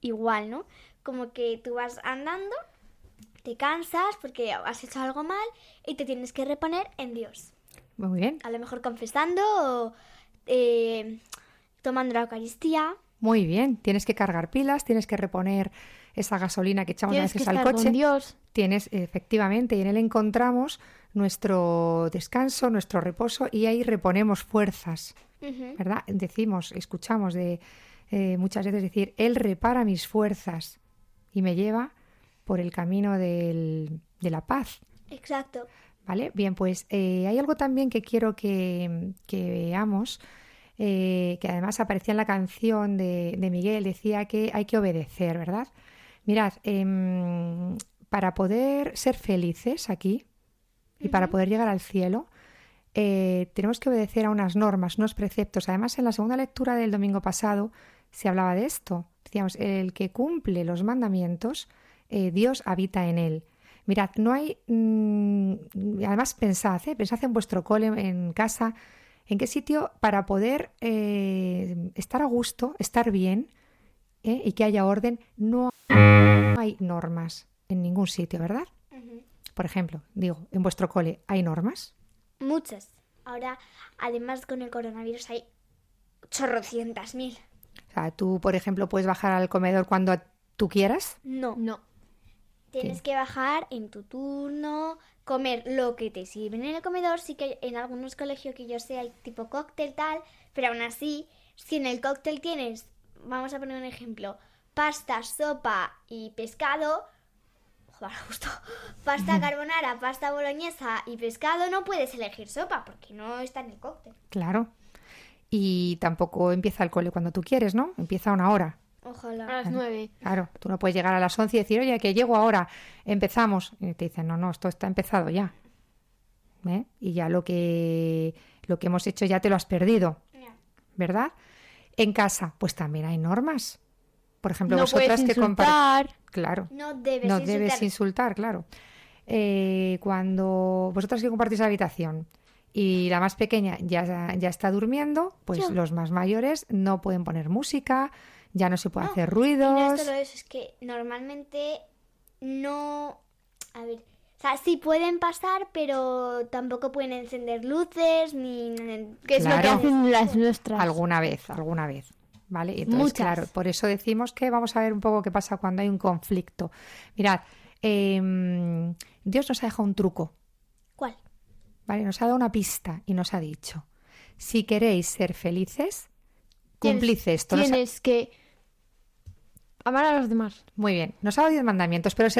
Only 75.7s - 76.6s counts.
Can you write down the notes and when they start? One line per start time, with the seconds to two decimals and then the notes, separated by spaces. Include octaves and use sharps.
75.90 G#2